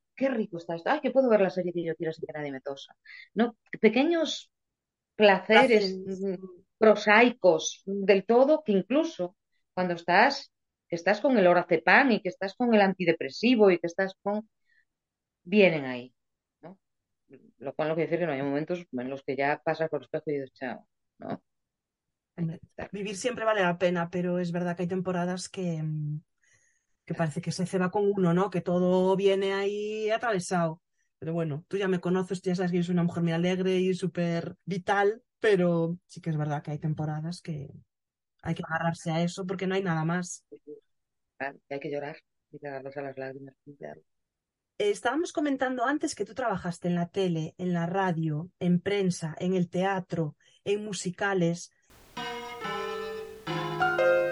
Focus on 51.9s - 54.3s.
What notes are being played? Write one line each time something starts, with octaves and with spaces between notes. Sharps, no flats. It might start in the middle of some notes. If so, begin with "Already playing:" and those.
A#3
G3 A4
D#3 G#3 F4
F#5 F6
C5 D#5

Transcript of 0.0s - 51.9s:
qué rico está esto, ay, que puedo ver la serie que yo quiero sin que nadie me tosa, ¿no? Pequeños placeres prosaicos del todo que incluso cuando estás, que estás con el orazepam y que estás con el antidepresivo y que estás con... vienen ahí. Lo cual no quiere decir que no hay momentos en los que ya pasas por el espejo y dices, chao, ¿no? Vivir siempre vale la pena, pero es verdad que hay temporadas que, que parece que se ceba con uno, ¿no? Que todo viene ahí atravesado. Pero bueno, tú ya me conoces, tú ya sabes que yo soy una mujer muy alegre y súper vital, pero sí que es verdad que hay temporadas que hay que agarrarse a eso porque no hay nada más. hay que llorar y agarrarse a las lágrimas. Estábamos comentando antes que tú trabajaste en la tele, en la radio, en prensa, en el teatro, en musicales.